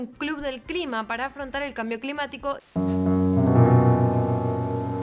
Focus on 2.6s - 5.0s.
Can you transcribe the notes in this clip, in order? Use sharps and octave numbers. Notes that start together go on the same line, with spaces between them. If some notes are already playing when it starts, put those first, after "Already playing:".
F#2
F#2
C3
B2
A#2
B2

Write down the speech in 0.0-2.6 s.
un club del clima para afrontar el cambio climático